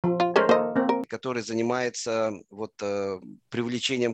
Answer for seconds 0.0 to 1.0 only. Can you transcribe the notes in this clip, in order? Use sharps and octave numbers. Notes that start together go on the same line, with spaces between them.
F3
F4
G#3 A3 C#4 A#4 C5
A#3 A4 C5 D#5
A#3 C4
A#4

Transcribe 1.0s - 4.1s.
который занимается вот э, привлечением